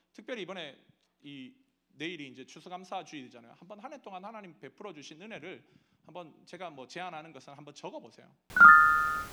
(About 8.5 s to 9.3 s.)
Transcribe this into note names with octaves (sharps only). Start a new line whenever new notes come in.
D#6 F6 F#6 A6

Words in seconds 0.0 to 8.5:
특별히 이번에 이 내일이 이제 추수감사 주일이잖아요. 한번 한 해 동안 하나님 베풀어 주신 은혜를 한번 제가 뭐 제안하는 것은 한번 적어 보세요.